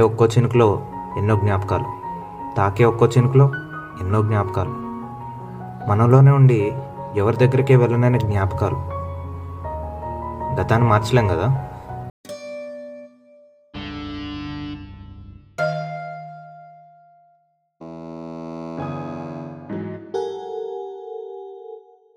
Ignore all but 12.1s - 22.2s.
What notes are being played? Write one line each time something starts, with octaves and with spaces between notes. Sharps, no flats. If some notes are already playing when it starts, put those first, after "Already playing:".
B2 D5
F1 C#2 G2 D3
D#3 D#5 F5
E2
G1 G#5 D#6
G#2 E3 F#3
G4 A4 A#4 F#5 G#5